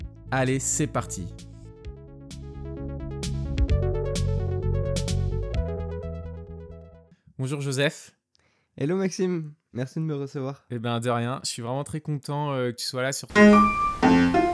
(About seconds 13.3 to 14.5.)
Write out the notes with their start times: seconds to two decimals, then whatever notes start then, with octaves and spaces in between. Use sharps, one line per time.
13.36 G#3
13.53 D6
14.03 F2
14.34 F4